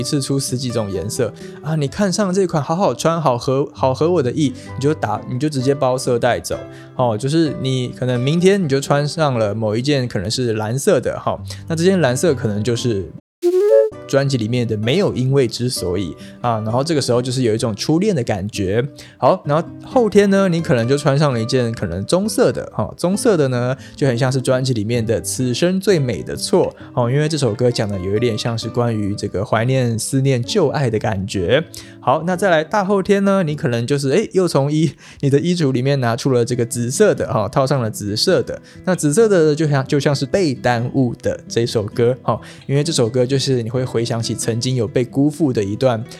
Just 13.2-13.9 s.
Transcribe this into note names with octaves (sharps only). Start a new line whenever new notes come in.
F4
F#4
G#4
A4 C#5